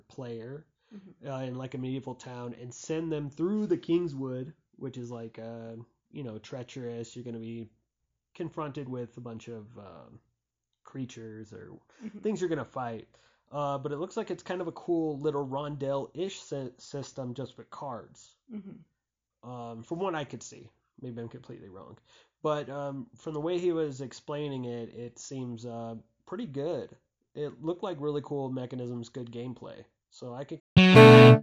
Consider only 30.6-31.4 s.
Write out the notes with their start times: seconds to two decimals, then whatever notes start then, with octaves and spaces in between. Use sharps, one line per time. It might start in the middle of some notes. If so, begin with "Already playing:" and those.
30.77 F#3
30.94 B2 D3 A3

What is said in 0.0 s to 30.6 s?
player Mhm. uh, in like a medieval town and send them through the Kingswood, which is like uh, you know treacherous. You're going to be confronted with a bunch of um, creatures or Mhm. things you're going to fight. Uh, but it looks like it's kind of a cool little rondelle-ish sy- system just with cards Mhm. um, from what I could see. Maybe I'm completely wrong, but um, from the way he was explaining it, it seems uh, pretty good. It looked like really cool mechanisms, good gameplay. So I could